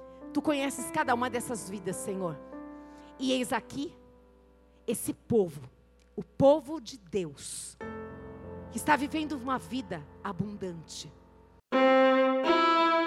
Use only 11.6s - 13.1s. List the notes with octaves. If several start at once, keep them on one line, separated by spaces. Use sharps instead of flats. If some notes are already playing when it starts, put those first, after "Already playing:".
C4
E4